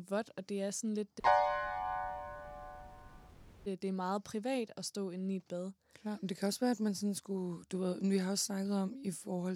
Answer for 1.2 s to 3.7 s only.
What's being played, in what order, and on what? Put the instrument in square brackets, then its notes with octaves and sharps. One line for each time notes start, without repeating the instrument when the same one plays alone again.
[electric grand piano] D5 F#5 G#5 A#5 C6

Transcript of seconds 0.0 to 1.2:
er vådt, og det er sådan lidt,